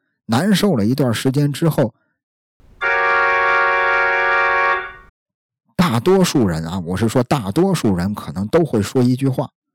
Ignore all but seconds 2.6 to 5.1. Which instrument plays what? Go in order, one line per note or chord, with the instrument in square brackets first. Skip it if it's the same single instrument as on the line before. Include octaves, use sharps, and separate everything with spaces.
[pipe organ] F#4 G4 A#4 C#5 F5 D6